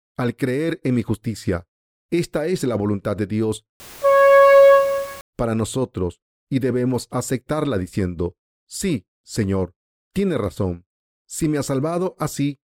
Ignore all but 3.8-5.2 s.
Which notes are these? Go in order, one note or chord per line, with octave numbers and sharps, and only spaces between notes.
C#5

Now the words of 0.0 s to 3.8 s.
al creer en mi justicia. Esta es la voluntad de Dios